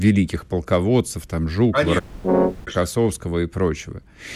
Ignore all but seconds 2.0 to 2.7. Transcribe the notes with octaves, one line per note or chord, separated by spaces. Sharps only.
F#2 C#3 F#3 A3 C4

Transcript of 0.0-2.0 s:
великих полководцев, там Жукова, Конечно.